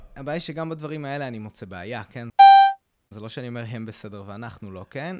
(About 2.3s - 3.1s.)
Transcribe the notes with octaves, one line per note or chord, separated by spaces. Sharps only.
G5